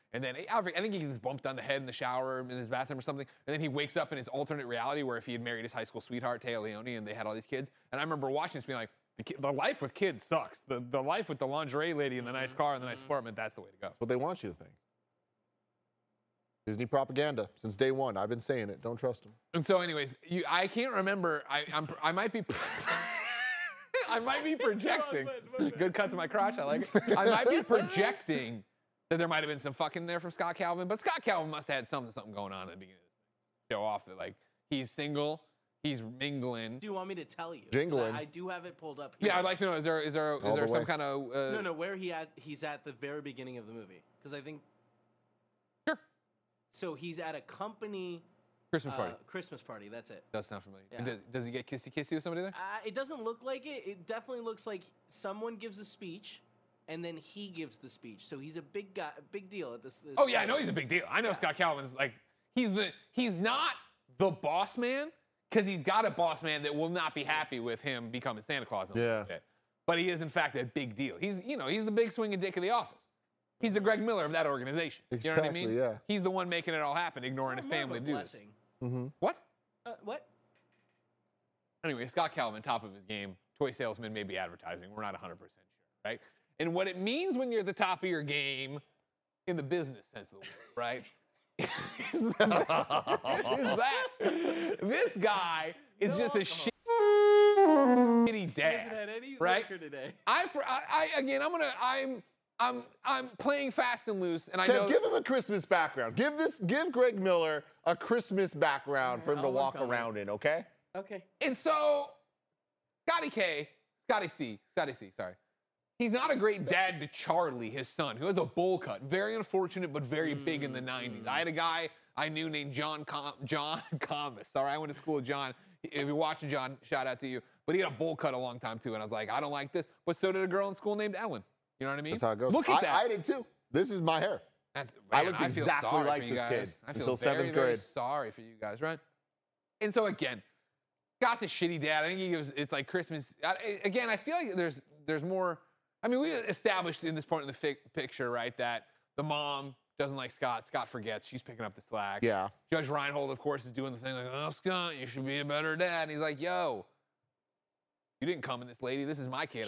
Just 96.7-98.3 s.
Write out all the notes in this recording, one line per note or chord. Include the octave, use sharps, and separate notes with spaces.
A#4
G#4
G4
D#4
C#4
B3
B3
A#3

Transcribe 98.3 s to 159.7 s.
shitty He dad, hasn't had any right? liquor today. I, for- I, I again, I'm gonna, I'm, I'm, I'm playing fast and loose, and I Kev, know. give him a Christmas background. Give this, give Greg Miller a Christmas background for him to I'll walk work it. around in. Okay. Okay. And so, Scotty K, Scotty C, Scotty C, sorry. He's not a great dad to Charlie, his son, who has a bowl cut. Very unfortunate, but very big in the 90s. I had a guy I knew named John Com- John Comas. Sorry, I went to school with John. If you're watching, John, shout out to you. But he had a bowl cut a long time too, and I was like, I don't like this. But so did a girl in school named Ellen. You know what I mean? That's how it goes. Look at I, that. I did too. This is my hair. That's, I man, looked feel exactly like this guys. kid I feel until very, seventh very grade. sorry for you guys, right? And so again, Scott's a shitty dad. I think he gives it's like Christmas. I, again, I feel like there's there's more. I mean, we established in this point in the fi- picture, right, that the mom doesn't like Scott. Scott forgets. She's picking up the slack. Yeah. Judge Reinhold, of course, is doing the thing like, "Oh, Scott, you should be a better dad." And he's like, "Yo, you didn't come in this lady. This is my kid.